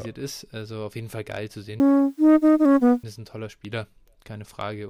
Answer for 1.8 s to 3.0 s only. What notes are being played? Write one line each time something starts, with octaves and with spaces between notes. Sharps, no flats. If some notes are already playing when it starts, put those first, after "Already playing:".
Already playing: C#4
D#4
D#4
D#4
C#4
B3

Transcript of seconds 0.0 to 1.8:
passiert ist. Also auf jeden Fall geil zu sehen.